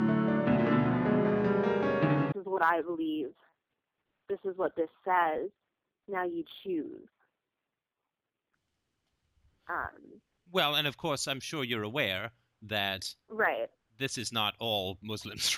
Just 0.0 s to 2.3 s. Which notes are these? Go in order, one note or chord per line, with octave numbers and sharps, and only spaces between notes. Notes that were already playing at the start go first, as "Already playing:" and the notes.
Already playing: A2 D3 F#3
A3
D4
D2 B2
A#2
D3
B2
F3
G#3
B2
G3
A#3
C#4
D#3 E3
D3
C#3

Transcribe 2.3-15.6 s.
is what I believe, this is what this says, now you choose. Um, Well, and of course, I'm sure you're aware that right, this is not all Muslims,